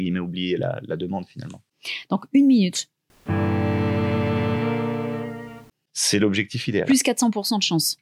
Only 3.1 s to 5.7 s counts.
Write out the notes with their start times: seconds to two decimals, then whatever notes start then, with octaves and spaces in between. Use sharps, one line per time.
3.29 G2 A#2 D3 E3
4.62 A#3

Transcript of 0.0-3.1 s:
guillemets, oublié la, la demande finalement. Donc une minute.